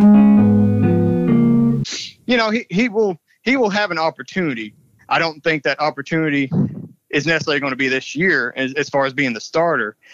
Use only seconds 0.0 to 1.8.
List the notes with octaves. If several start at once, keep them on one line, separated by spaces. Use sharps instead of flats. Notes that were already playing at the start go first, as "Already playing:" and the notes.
Already playing: G#3
C#4
G#2 B3
F3 B3
C#2 A#3